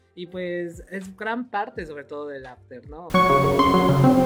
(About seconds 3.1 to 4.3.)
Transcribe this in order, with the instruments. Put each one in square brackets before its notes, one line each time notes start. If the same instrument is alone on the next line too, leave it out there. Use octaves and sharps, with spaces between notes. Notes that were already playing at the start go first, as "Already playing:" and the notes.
[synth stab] F#3 C#6
C#3
F#2
F#2 C6
F#3
C#3
C4